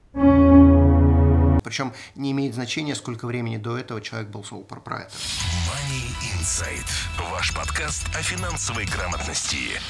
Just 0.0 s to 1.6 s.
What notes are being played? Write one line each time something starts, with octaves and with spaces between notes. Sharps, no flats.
E2 C#3 C#4